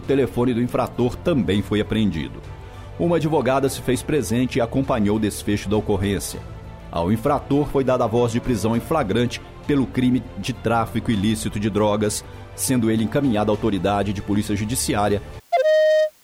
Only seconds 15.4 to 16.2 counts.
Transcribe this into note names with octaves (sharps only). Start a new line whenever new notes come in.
F5
C5
D#5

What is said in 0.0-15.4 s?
telefone do infrator também foi apreendido. Uma advogada se fez presente e acompanhou o desfecho da ocorrência. Ao infrator foi dada a voz de prisão em flagrante pelo crime de tráfico ilícito de drogas, sendo ele encaminhado à autoridade de polícia judiciária